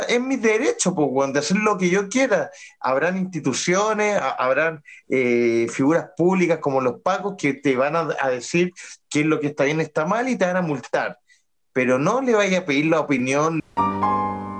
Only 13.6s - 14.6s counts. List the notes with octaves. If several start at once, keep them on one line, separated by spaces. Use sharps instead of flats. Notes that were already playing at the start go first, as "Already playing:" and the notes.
G2 A#5 D6
G#5 C6